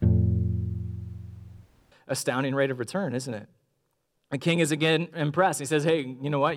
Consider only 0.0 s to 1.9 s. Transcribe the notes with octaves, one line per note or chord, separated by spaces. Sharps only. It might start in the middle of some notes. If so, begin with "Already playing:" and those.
F2 A2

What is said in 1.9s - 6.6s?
astounding rate of return, isn't it? The king is again impressed. He says, Hey, you know what?